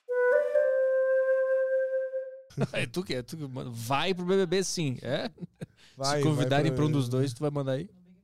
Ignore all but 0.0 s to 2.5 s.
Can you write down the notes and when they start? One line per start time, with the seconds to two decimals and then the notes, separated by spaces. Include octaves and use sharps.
0.09 B4
0.33 D5
0.55 C5